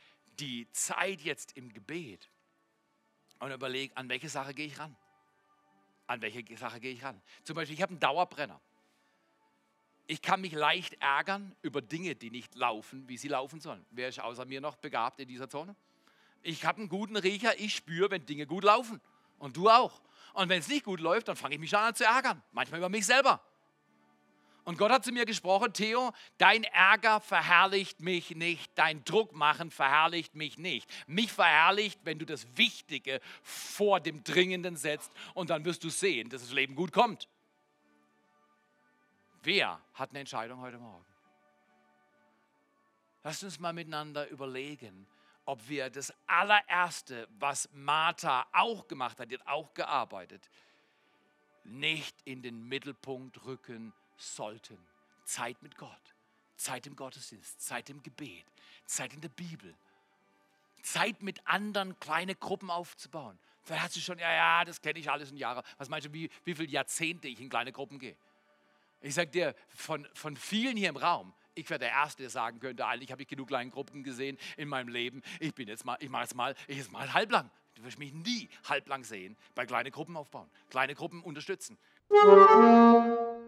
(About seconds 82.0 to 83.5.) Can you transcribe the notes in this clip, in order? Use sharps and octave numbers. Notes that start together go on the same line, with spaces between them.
G#4
G3
G4
A4
A#3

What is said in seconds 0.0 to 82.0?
die Zeit jetzt im Gebet und überleg, an welche Sache gehe ich ran? An welche Sache gehe ich ran? Zum Beispiel, ich habe einen Dauerbrenner. Ich kann mich leicht ärgern über Dinge, die nicht laufen, wie sie laufen sollen. Wer ist außer mir noch begabt in dieser Zone? Ich habe einen guten Riecher, ich spüre, wenn Dinge gut laufen. Und du auch. Und wenn es nicht gut läuft, dann fange ich mich schon an zu ärgern. Manchmal über mich selber. Und Gott hat zu mir gesprochen, Theo, dein Ärger verherrlicht mich nicht, dein Druck machen verherrlicht mich nicht. Mich verherrlicht, wenn du das Wichtige vor dem Dringenden setzt und dann wirst du sehen, dass das Leben gut kommt. Wer hat eine Entscheidung heute Morgen? Lasst uns mal miteinander überlegen, ob wir das allererste, was Martha auch gemacht hat, die hat auch gearbeitet, nicht in den Mittelpunkt rücken sollten. Zeit mit Gott, Zeit im Gottesdienst, Zeit im Gebet, Zeit in der Bibel, Zeit mit anderen kleine Gruppen aufzubauen. Vielleicht hast du schon, ja, ja, das kenne ich alles in Jahren. Was meinst du, wie, wie viele Jahrzehnte ich in kleine Gruppen gehe? Ich sage dir, von, von vielen hier im Raum, ich wäre der Erste, der sagen könnte, eigentlich habe ich genug kleine Gruppen gesehen in meinem Leben. Ich bin jetzt mal, ich mache jetzt mal, ich jetzt mal halblang. Du wirst mich nie halblang sehen bei kleine Gruppen aufbauen, kleine Gruppen unterstützen,